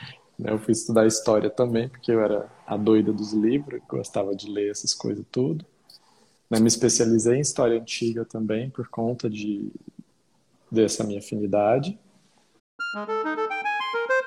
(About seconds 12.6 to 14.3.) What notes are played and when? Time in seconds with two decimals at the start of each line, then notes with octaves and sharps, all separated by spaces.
12.80 F6
12.94 G#3
13.08 A4
13.25 D#4
13.37 A4
13.50 G5
13.65 G#5
13.80 C6
13.94 A#4
14.09 C5